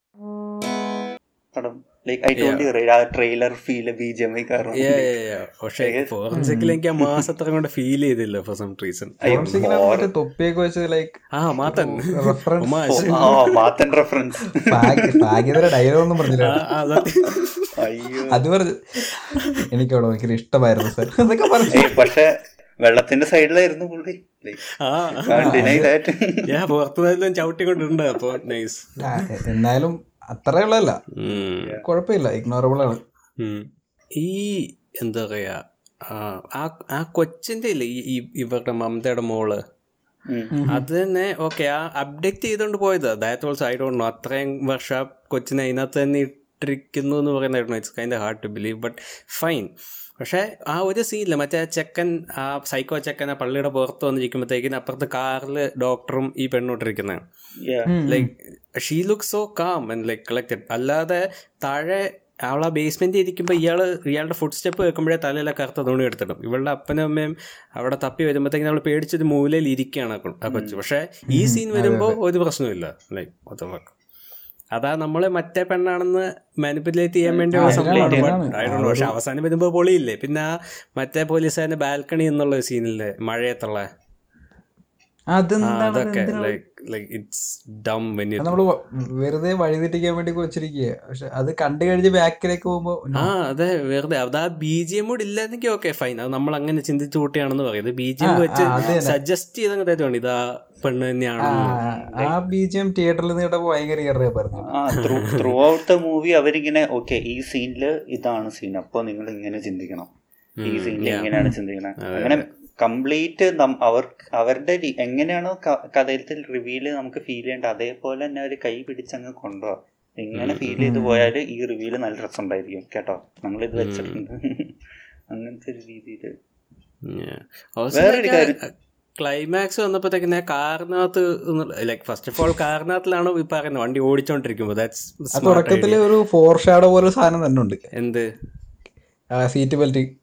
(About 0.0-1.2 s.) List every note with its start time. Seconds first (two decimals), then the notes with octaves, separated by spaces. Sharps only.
0.17 G#3
0.62 B3 E4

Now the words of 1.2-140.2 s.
പടം like i told you right ആ trailer feel B G M I കാരണം പക്ഷേ ഫോറൻസിക്കിൽ എനിക്ക് ആ മാസത്ര കൊണ്ട് feel ചെയ്തില്ല for some reason മറ്റേ തൊപ്പിയൊക്കെ വെച്ച് ലൈക്ക് ആ മാത്തൻ. റെഫറൻസ് ഒമാശ്. ആ മാത്തൻ റെഫറൻസ് ഭാഗ്യതര ഡയലോഗ് ഒന്നും പറഞ്ഞില്ല. അത്. പറഞ്ഞു എനിക്ക് അവിടെ ഭയങ്കര ഇഷ്ടമായിരുന്നു സാർ അതൊക്കെ പറഞ്ഞു. പക്ഷെ വെള്ളത്തിന്റെ സൈഡിലായിരുന്നു പുള്ളി. പുറത്തുനിന്നെല്ലാം ചവിട്ടിക്കൊണ്ടിട്ടുണ്ട് അപ്പൊ നൈസ് എന്നാലും അത്രേ ഉള്ളതല്ല. കുഴപ്പമില്ല ഇഗ്നോറബിൾ ആണ്. ഈ എന്താ പറയാ ആ, ആ കൊച്ചിന്റെ ഇല്ലേ ഈ- ഇവരുടെ മമതയുടെ മോൾ. അത് തന്നെ ഓക്കെ ആ അപ്ഡേറ്റ് ചെയ്തോണ്ട് പോയത്. That also I don't know അത്രയും വർഷം കൊച്ചിനെ അതിനകത്ത് തന്നെ ഇട്ടിരിക്കുന്നു എന്ന് പറയുന്നതായിരുന്നു. It's kind hard to believe but fine പക്ഷേ ആ ഒരു സീനില്ല മറ്റേ ചെക്കൻ ആ സൈക്കോ ചെക്കൻ ആ പള്ളിയുടെ പുറത്ത് വന്നിരിക്കുമ്പോഴത്തേക്കിന് അപ്പുറത്ത് കാറിൽ ഡോക്ടറും ഈ പെണ്ണോട്ടിരിക്കുന്നത് like like she look so calm and like collected അല്ലാതെ താഴെ അവളെ ബേസ്മെന്റ് ബേസ്മെന്റിൽ ഇരിക്കുമ്പോൾ ഇയാൾ ഇയാളുടെ ഫുഡ് സ്റ്റെപ്പ് വെക്കുമ്പോഴേ തലയിലെ കറുത്ത തുണി എടുത്തിടും. ഇവളുടെ അപ്പനും അമ്മയും അവിടെ തപ്പി വരുമ്പോഴത്തേക്കും നമ്മൾ പേടിച്ചൊരു മൂലയിൽ ഇരിക്കുകയാണ് ആ ആ കൊച്ചു. പക്ഷേ ഈ സീൻ വരുമ്പോൾ ഒരു പ്രശ്നമില്ല ലൈക്ക് അതാ നമ്മൾ മറ്റേ പെണ്ണാണെന്ന് മാനിപ്പുലേറ്റ് ചെയ്യാൻ വേണ്ടി. പക്ഷെ അവസാനം വരുമ്പോ പൊളിയില്ലേ? പിന്നെ ആ മറ്റേ പോലീസുകാരന്റെ ബാൽക്കണി എന്നുള്ള സീനില്ലേ മഴയത്തുള്ള. അതൊക്കെ നമ്മൾ വെറുതെ വഴിതെറ്റിക്കാൻ വേണ്ടി വെച്ചിരിക്കുക പക്ഷെ അത് കണ്ടു കഴിഞ്ഞ് ബാക്കിലേക്ക് പോകുമ്പോ ആ അതെ വെറുതെ. അത് ആ ബി ജി എം കൂടി ഇല്ലാന്നെങ്കിൽ ഓക്കെ ഫൈൻ അത് നമ്മൾ അങ്ങനെ ചിന്തിച്ചു കൂട്ടിയാണെന്ന് പറയുന്നത് ബി ജി എം വെച്ച്. സജസ്റ്റ് ചെയ്തങ്ങനെ ഇതാ പെണ്ണ് തന്നെയാണ് ആ ബി ജി എം തിയേറ്ററിൽ നിന്ന് ഭയങ്കര ത്രൂ ഔട്ട് ദ മൂവി അവരിങ്ങനെ ഓക്കെ ഈ സീനിൽ ഇതാണ് സീൻ അപ്പൊ നിങ്ങൾ ഇങ്ങനെ ചിന്തിക്കണം. ഈ സീനിൽ എങ്ങനെയാണ് ചിന്തിക്കണം? അങ്ങനെ കംപ്ലീറ്റ് അവർ അവരുടെ എങ്ങനെയാണോ ക- റിവ്യൂൽ റിവീൽ നമുക്ക് ഫീൽ ചെയ്യേണ്ട അതേപോലെ തന്നെ അവർ കൈ പിടിച്ചങ്ങ് കൊണ്ടുപോകാം ഇങ്ങനെ ഫീൽ ചെയ്ത് പോയാൽ ഈ റിവ്യൂൽ നല്ല രസം ഉണ്ടായിരിക്കും കേട്ടോ? നമ്മൾ ഇത് വെച്ചിട്ടുണ്ട്. അങ്ങനത്തെ ഒരു രീതിയിൽ വേറൊരു കാര്യം- ക്ലൈമാക്സ് വന്നപ്പോഴത്തേക്കിനെ കാറിനകത്ത് ലൈക്ക് ഫസ്റ്റ് ഓഫ് ഓൾ കാറിനകത്തിലാണ് ഈ പറയുന്നത് വണ്ടി ഓടിച്ചോണ്ടിരിക്കുമ്പോൾ ഒരു ഫോർ ഷാഡോ പോലെ സാധനം തന്നെ ഉണ്ട്. എന്ത്? സീറ്റ് ബെൽറ്റ്